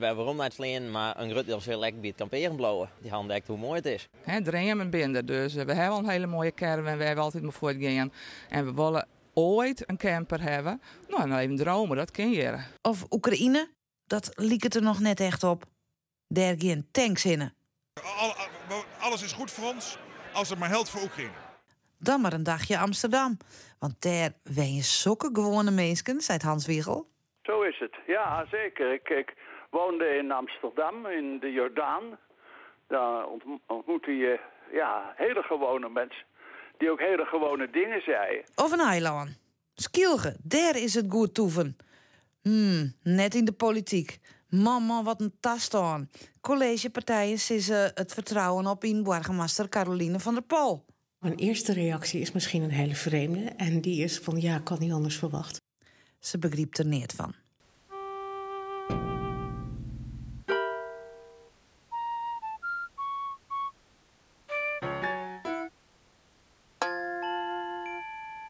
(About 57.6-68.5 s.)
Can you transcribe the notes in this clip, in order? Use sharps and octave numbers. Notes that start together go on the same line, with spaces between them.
G4
F1 A#1 E3
G4 A#4 E5 B5
A#5
A5
F6
C#6
C#6
D5
C#2 F3 C#5
F#3 G#5 A6
E4 F#5
F3 F4 G#6 A6
A5 F#7
D7